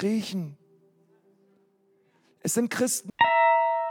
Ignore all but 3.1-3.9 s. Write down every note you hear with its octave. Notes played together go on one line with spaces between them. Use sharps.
E5 A#5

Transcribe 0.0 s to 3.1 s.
riechen. Es sind Christen